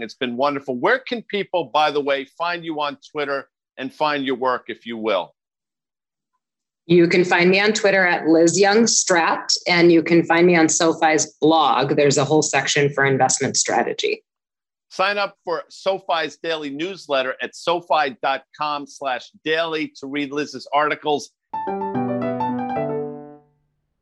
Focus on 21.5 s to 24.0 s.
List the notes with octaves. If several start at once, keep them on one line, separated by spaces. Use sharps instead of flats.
A5
G3 G5
A5
B2 G5
D5
B3 E5
A5
B3
G5
G5
D3 E5
A4